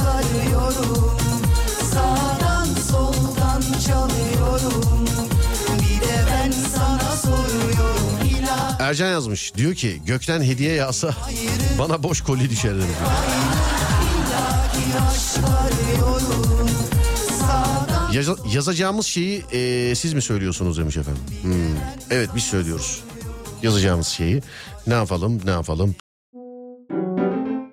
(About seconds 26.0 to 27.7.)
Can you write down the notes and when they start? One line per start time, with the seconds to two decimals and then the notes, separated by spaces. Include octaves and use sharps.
26.35 B3
26.90 E3 F#3 G3
27.17 G3 B3
27.31 A3 C4
27.45 A3 C4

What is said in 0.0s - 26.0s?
arıyorum. Sağdan soldan çalıyorum Ercan yazmış. Diyor ki gökten hediye yağsa bana boş koli düşer. demiş. Yaza- yazacağımız şeyi e, siz mi söylüyorsunuz demiş efendim. Hmm, Evet biz söylüyoruz. Yazacağımız şeyi. Ne yapalım ne yapalım